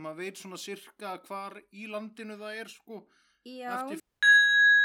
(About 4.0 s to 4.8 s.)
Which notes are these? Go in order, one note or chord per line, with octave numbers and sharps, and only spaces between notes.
G#6